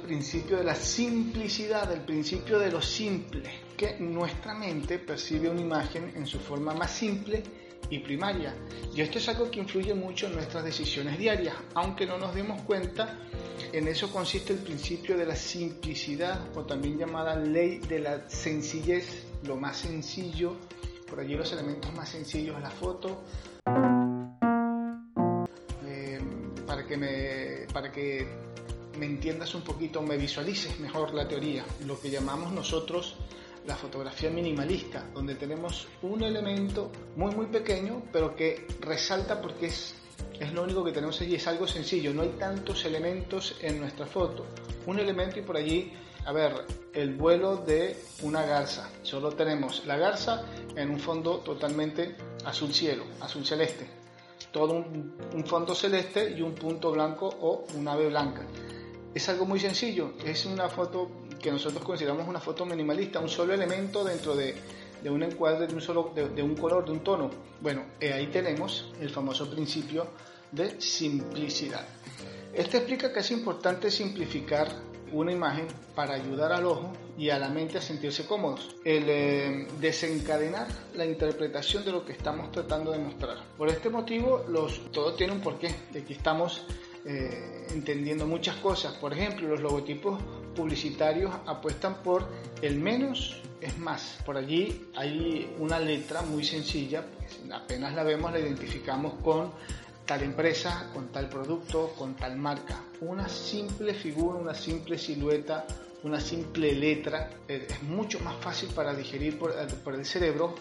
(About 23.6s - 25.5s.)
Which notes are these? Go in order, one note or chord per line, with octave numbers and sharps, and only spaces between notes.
B2 B3
C4
B3
A#3
A#2 F3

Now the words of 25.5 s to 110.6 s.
eh, para, que me, para que me entiendas un poquito, me visualices mejor la teoría, lo que llamamos nosotros la fotografía minimalista, donde tenemos un elemento muy muy pequeño, pero que resalta porque es, es lo único que tenemos allí, es algo sencillo, no hay tantos elementos en nuestra foto. Un elemento y por allí a ver, el vuelo de una garza. Solo tenemos la garza en un fondo totalmente azul cielo, azul celeste. Todo un, fondo celeste y un punto blanco o un ave blanca. Es algo muy sencillo, es una foto que nosotros consideramos una foto minimalista, un solo elemento dentro de, un encuadre de un, solo, de, un color, de un tono. Bueno, eh, ahí tenemos el famoso principio de simplicidad. Este explica que es importante simplificar una imagen para ayudar al ojo y a la mente a sentirse cómodos. El eh, desencadenar la interpretación de lo que estamos tratando de mostrar. Por este motivo, los, todo tiene un porqué. aquí estamos eh, entendiendo muchas cosas. Por ejemplo, los logotipos publicitarios apuestan por el menos es más. Por allí hay una letra muy sencilla, pues, apenas la vemos la identificamos con tal empresa, con tal producto, con tal marca. Una simple figura, una simple silueta, una simple letra es mucho más fácil para digerir eh, por, el cerebro,